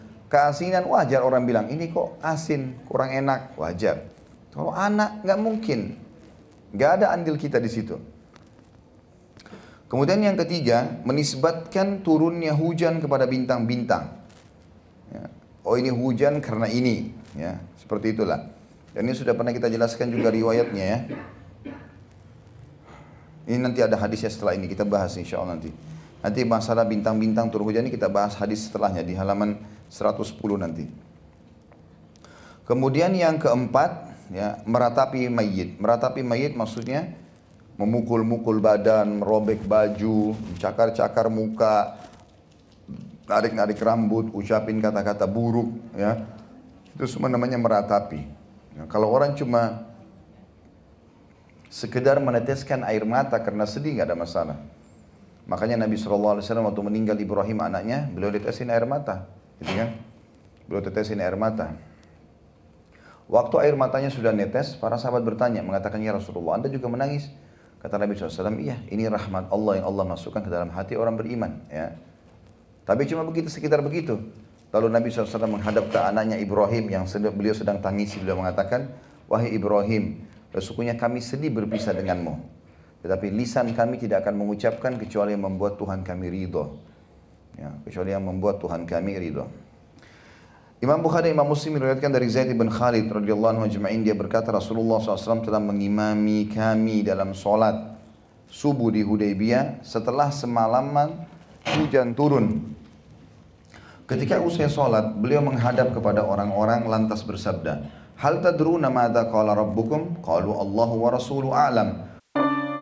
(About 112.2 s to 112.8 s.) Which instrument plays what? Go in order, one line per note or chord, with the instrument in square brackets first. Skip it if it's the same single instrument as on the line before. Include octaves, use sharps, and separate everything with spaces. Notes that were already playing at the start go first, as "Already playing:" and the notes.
[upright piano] C#3 D4 D5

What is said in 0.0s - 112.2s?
keasinan wajar orang bilang ini kok asin, kurang enak, wajar. Kalau anak nggak mungkin, nggak ada andil kita di situ. Kemudian yang ketiga, menisbatkan turunnya hujan kepada bintang-bintang. Ya. Oh ini hujan karena ini, Ya, seperti itulah. Dan ini sudah pernah kita jelaskan juga riwayatnya ya. Ini nanti ada hadisnya setelah ini kita bahas insya Allah nanti. Nanti masalah bintang-bintang turun hujan ini kita bahas hadis setelahnya di halaman 110 nanti. Kemudian yang keempat ya meratapi mayit. Meratapi mayit maksudnya memukul-mukul badan, merobek baju, cakar-cakar muka, narik-narik rambut, ucapin kata-kata buruk ya itu semua namanya meratapi. Nah, kalau orang cuma sekedar meneteskan air mata karena sedih nggak ada masalah. Makanya Nabi SAW waktu meninggal Ibrahim anaknya, beliau tetesin air mata. Gitu kan? Beliau tetesin air mata. Waktu air matanya sudah netes, para sahabat bertanya, mengatakan, Ya Rasulullah, Anda juga menangis? Kata Nabi SAW, iya, ini rahmat Allah yang Allah masukkan ke dalam hati orang beriman. Ya. Tapi cuma begitu, sekitar begitu. Lalu Nabi SAW menghadap ke anaknya Ibrahim yang sedang, beliau sedang tangisi. Beliau mengatakan, Wahai Ibrahim, sesungguhnya kami sedih berpisah denganmu. Tetapi lisan kami tidak akan mengucapkan kecuali yang membuat Tuhan kami ridho. Ya, kecuali yang membuat Tuhan kami ridho. Imam Bukhari Imam Muslim meriwayatkan dari Zaid bin Khalid radhiyallahu anhu ajma'in dia berkata Rasulullah SAW telah mengimami kami dalam solat subuh di Hudaybiyah setelah semalaman hujan turun Ketika usai sholat, beliau menghadap kepada orang-orang lantas bersabda, Hal tadruna madza qala rabbukum? Qalu Allahu wa rasulu a'lam.